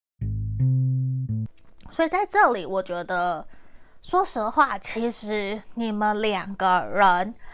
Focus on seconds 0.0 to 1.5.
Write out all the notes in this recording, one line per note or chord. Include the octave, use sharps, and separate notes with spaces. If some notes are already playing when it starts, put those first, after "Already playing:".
G#1
C3
A2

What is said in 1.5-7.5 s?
所以在这里，我觉得，说实话，其实你们两个人。